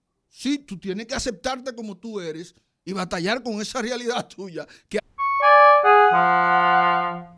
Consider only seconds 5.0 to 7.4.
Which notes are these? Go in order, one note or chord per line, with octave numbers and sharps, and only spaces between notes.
C#6
D5 G#5
G#4 F#5
F3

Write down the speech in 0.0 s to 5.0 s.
sí, tú tienes que aceptarte como tú eres y batallar con esa realidad tuya, que